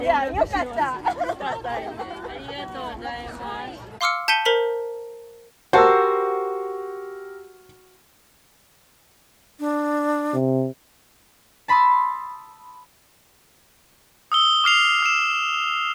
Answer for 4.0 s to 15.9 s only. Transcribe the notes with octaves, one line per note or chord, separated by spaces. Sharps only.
F5 C6 D6 E6 F6 C#7
A5 G6 B6 C#7 D#7 G7
A#4 C5 A#5 B6 F7 F#7
F#4 G4 A#4 C5 F#5 A5 E6
D4
C3
A5 B5 C6 D#6 E6
D#6 E6 G7
D6 F6 C7 F7
E6 E7